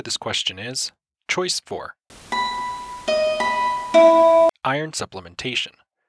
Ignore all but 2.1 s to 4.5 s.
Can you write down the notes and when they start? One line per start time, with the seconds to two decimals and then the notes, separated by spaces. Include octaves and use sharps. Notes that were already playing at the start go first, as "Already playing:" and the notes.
2.32 B5
3.08 D#5
3.40 B5
3.94 E4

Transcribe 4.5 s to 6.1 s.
iron supplementation.